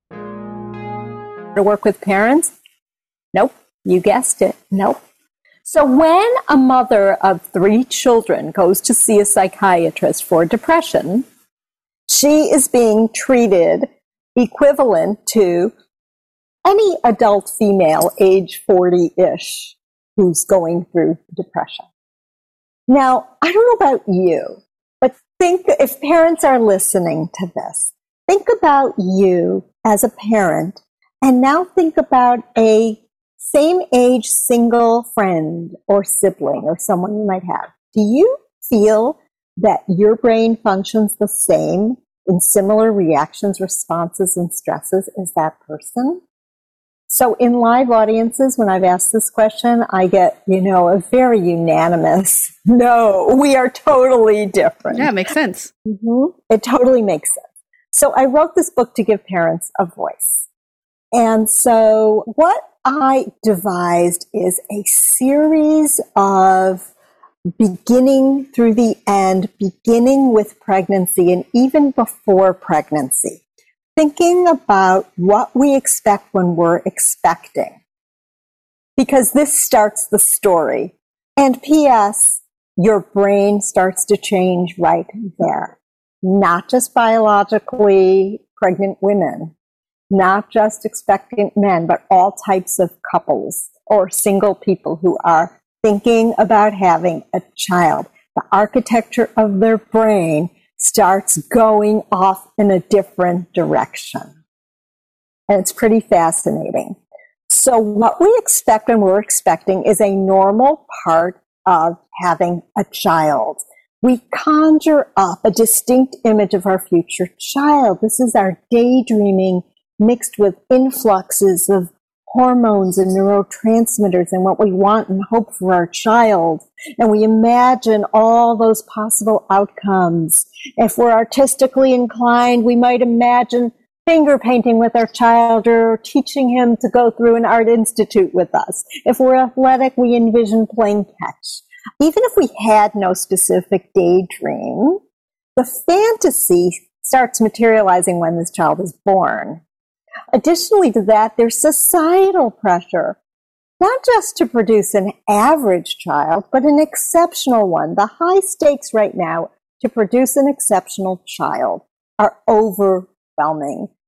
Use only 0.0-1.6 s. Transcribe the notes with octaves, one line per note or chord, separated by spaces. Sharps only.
A#1 A#2 G#3
G#4
F3 G#3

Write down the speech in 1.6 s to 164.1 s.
to work with parents? Nope. You guessed it. Nope. So when a mother of three children goes to see a psychiatrist for depression, she is being treated equivalent to any adult female age 40 ish who's going through depression. Now, I don't know about you, but think if parents are listening to this, think about you as a parent and now think about a same age single friend or sibling or someone you might have, do you feel that your brain functions the same in similar reactions, responses, and stresses as that person? So in live audiences, when I've asked this question, I get, you know, a very unanimous, no, we are totally different. Yeah, it makes sense. Mm-hmm. It totally makes sense. So I wrote this book to give parents a voice. And so what I devised is a series of beginning through the end, beginning with pregnancy and even before pregnancy. thinking about what we expect when we're expecting. Because this starts the story. And P.S., your brain starts to change right there. Not just biologically pregnant women, not just expectant men, but all types of couples or single people who are thinking about having a child. The architecture of their brain starts going off in a different direction. And it's pretty fascinating. So what we expect when we're expecting is a normal part of having a child. We conjure up a distinct image of our future child. This is our daydreaming mixed with influxes of hormones and neurotransmitters and what we want and hope for our child. And we imagine all those possible outcomes. If we're artistically inclined, we might imagine finger painting with our child or teaching him to go through an art institute with us. If we're athletic, we envision playing catch. Even if we had no specific daydream, the fantasy starts materializing when this child is born. Additionally to that, there's societal pressure, not just to produce an average child, but an exceptional one. The high stakes right now to produce an exceptional child are overwhelming.